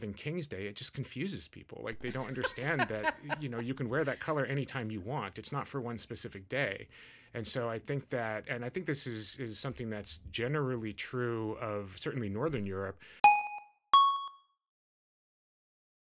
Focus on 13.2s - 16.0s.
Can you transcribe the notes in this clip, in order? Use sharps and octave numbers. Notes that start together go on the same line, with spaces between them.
G#5
C#6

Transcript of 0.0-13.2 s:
than King's Day. It just confuses people. Like they don't understand that you know you can wear that color anytime you want. It's not for one specific day. And so I think that, and I think this is is something that's generally true of certainly Northern Europe.